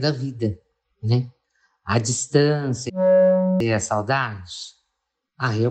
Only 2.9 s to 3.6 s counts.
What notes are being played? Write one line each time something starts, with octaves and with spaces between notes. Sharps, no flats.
F#3